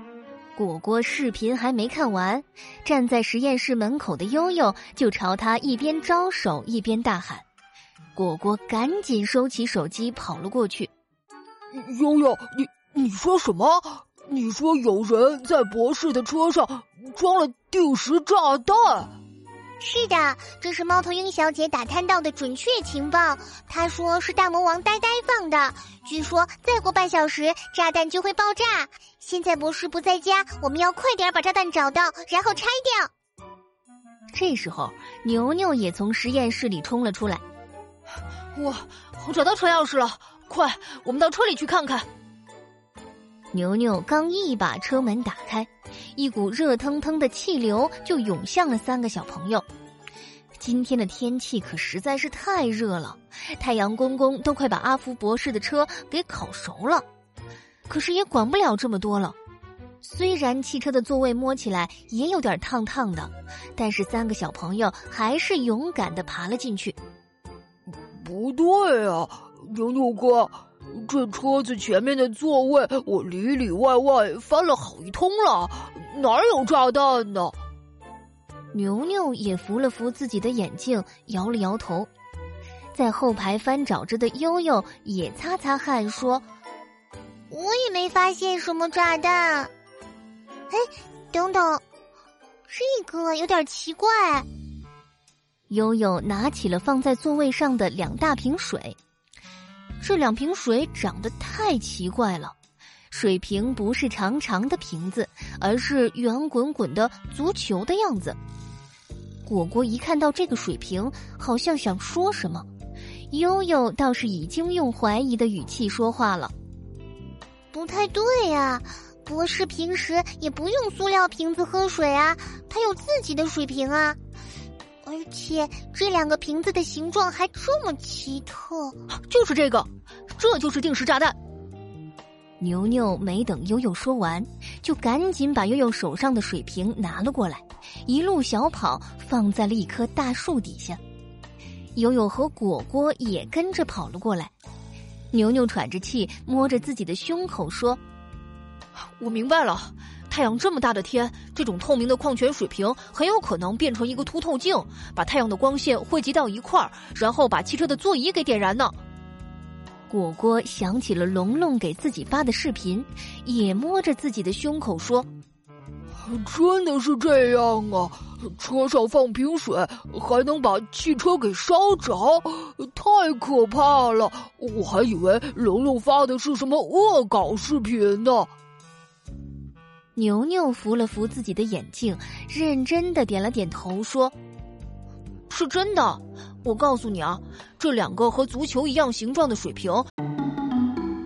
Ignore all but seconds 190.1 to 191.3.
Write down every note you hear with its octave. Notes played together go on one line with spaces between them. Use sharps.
D3 D4
G1 C#4
G1 C#4
B3
F#2
C2 E4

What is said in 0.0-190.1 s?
果果视频还没看完，站在实验室门口的悠悠就朝他一边招手一边大喊。果果赶紧收起手机，跑了过去。悠悠，你你说什么？你说有人在博士的车上装了定时炸弹？是的，这是猫头鹰小姐打探到的准确情报。她说是大魔王呆呆放的。据说再过半小时炸弹就会爆炸。现在博士不在家，我们要快点把炸弹找到，然后拆掉。这时候，牛牛也从实验室里冲了出来。我我找到车钥匙了，快，我们到车里去看看。牛牛刚一把车门打开，一股热腾腾的气流就涌向了三个小朋友。今天的天气可实在是太热了，太阳公公都快把阿福博士的车给烤熟了。可是也管不了这么多了。虽然汽车的座位摸起来也有点烫烫的，但是三个小朋友还是勇敢的爬了进去。不对啊，牛牛哥，这车子前面的座位我里里外外翻了好一通了，哪有炸弹呢？牛牛也扶了扶自己的眼镜，摇了摇头。在后排翻找着的悠悠也擦擦汗说：“我也没发现什么炸弹。”哎，等等，这个有点奇怪。悠悠拿起了放在座位上的两大瓶水，这两瓶水长得太奇怪了。水瓶不是长长的瓶子，而是圆滚滚的足球的样子。果果一看到这个水瓶，好像想说什么，悠悠倒是已经用怀疑的语气说话了：“不太对呀，博士平时也不用塑料瓶子喝水啊，他有自己的水瓶啊。”而且这两个瓶子的形状还这么奇特，就是这个，这就是定时炸弹。牛牛没等悠悠说完，就赶紧把悠悠手上的水瓶拿了过来，一路小跑放在了一棵大树底下。悠悠和果果也跟着跑了过来。牛牛喘着气，摸着自己的胸口说：“我明白了。”太阳这么大的天，这种透明的矿泉水瓶很有可能变成一个凸透镜，把太阳的光线汇集到一块儿，然后把汽车的座椅给点燃呢。果果想起了龙龙给自己发的视频，也摸着自己的胸口说：“真的是这样啊！车上放瓶水还能把汽车给烧着，太可怕了！我还以为龙龙发的是什么恶搞视频呢。”牛牛扶了扶自己的眼镜，认真的点了点头，说：“是真的。我告诉你啊，这两个和足球一样形状的水瓶